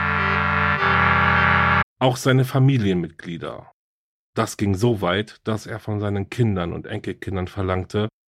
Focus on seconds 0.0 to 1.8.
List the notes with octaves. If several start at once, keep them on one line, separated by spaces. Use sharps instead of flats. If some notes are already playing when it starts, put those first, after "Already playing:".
Already playing: F2 D3 G3
G4
F2 C3 E3 G3 G4
G4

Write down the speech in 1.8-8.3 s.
Auch seine Familienmitglieder, das ging so weit, dass er von seinen Kindern und Enkelkindern verlangte,